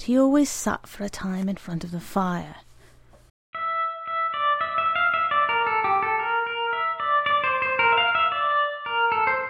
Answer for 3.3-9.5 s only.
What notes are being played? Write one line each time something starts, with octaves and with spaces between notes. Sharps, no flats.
E5
E5
D5
E5
E5
F5
E5
D5
A#4
A4
G4
A4
A#4
A#4
E5
D5
D5
C5
C5
A#4
E5
F5
E5
D5
A#4
A4
C5